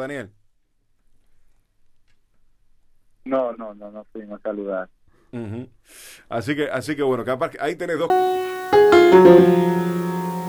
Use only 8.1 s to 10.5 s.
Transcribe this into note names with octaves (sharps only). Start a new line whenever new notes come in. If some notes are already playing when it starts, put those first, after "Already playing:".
Already playing: F#4
G#4
F4
F#3
F3
F3